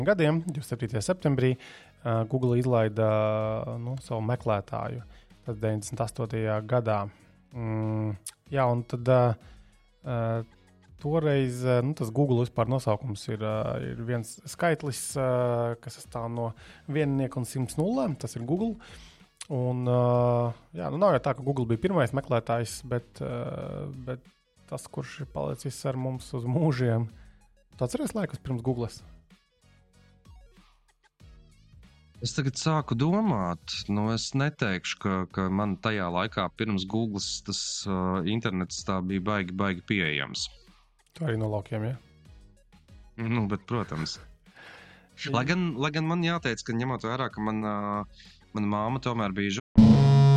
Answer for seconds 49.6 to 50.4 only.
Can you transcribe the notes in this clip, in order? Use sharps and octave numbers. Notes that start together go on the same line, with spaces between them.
A2 C#3 A3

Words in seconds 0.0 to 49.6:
gadiem, 27. septembrī, uh, Google izlaida nu, savu meklētāju. Tas 98. gadā. Mm, jā, un tad uh, toreiz nu, tas Google vispār nosaukums ir, ir viens skaitlis, uh, kas sastāv no viennieka un simts nulēm. Tas ir Google. Uh, Un, jā, nu nav jau tā, ka Google bija pirmais meklētājs, bet, bet tas, kurš ir palicis ar mums uz mūžiem, tas ir laikus pirms Google. Es tagad sāku domāt, nu es neteikšu, ka, ka man tajā laikā pirms Google tas uh, internets bija baigi, baigi pieejams. Tā arī no laukiem, ja? Nu, bet, protams. lai, gan, lai gan man jāteic, ka ņemot vērā, ka man uh, Mana māma tomēr bija